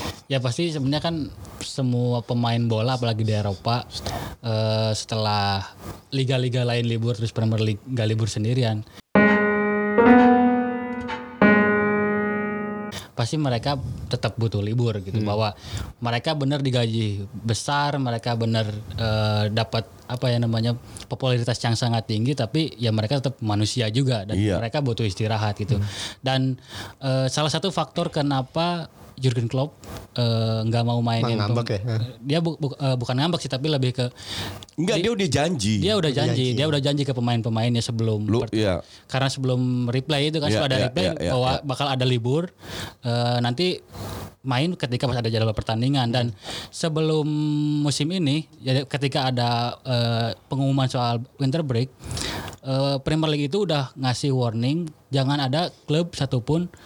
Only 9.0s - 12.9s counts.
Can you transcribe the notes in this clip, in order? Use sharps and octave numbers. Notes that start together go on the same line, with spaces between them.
G#3
A#3
B3
G#3